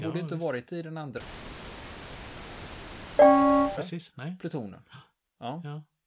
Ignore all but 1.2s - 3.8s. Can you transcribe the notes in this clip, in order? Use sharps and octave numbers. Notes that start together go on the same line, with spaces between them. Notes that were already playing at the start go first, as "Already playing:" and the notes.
C#4 D5 G5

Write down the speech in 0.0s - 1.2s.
ja, borde inte visst. varit i den andra